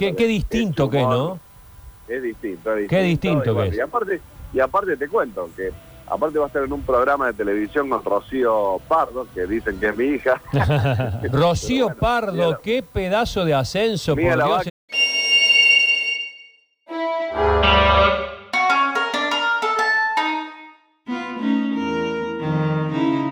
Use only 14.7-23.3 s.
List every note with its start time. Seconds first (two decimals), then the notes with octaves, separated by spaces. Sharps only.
14.93 C#7 F7
16.91 E4
17.32 D2 G2 G4 G#4
17.63 G3 C#5
18.53 F#4
18.70 C#4
18.95 A#4
19.14 D4
19.31 A#4
19.62 A4
19.79 A5
20.17 D#4
21.07 B3 F4
21.39 A3 C#4 D#4
21.74 E2 A#4
22.40 F2 D#3
22.92 C#3 D#4 E4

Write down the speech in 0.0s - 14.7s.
qué, qué distinto Es que, humor. ¿no? Es distinto, es distinto. Qué distinto y, bueno, que es. y aparte, y aparte te cuento que aparte va a estar en un programa de televisión con Rocío Pardo, que dicen que es mi hija. Rocío bueno, Pardo, qué pedazo de ascenso, por la Dios, vaca.